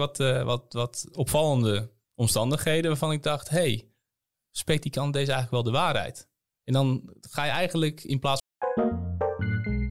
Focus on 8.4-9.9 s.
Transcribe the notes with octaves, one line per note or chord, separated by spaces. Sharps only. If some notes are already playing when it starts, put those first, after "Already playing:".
B4 C5 F#5 G#5
A3 A#3 F#4 A#4 D#5 F5
F2
A4 A#4 C5 D5 G5
F#2 A2 F#6 C7
B1 G#3 C7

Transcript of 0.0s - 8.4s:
wat, uh, wat, wat opvallende omstandigheden waarvan ik dacht, hey, spreekt die kant deze eigenlijk wel de waarheid? En dan ga je eigenlijk, in plaats